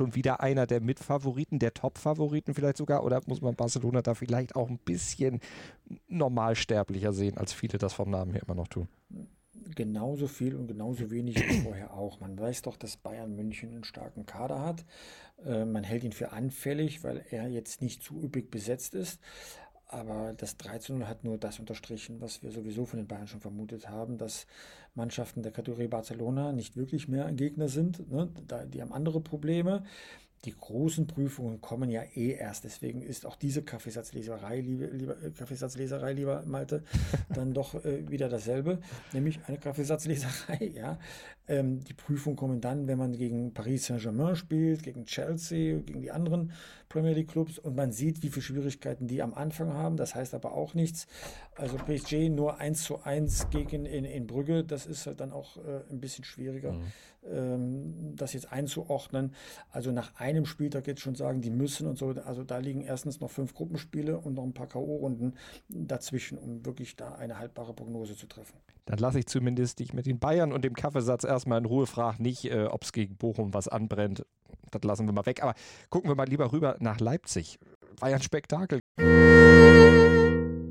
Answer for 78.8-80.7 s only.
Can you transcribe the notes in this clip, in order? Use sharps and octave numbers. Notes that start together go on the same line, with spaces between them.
E2 A#4